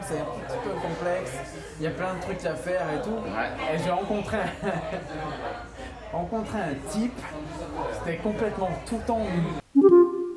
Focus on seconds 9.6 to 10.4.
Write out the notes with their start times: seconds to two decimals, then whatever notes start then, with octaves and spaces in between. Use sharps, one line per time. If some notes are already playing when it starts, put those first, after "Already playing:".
9.75 C#4
9.83 G4
9.90 F4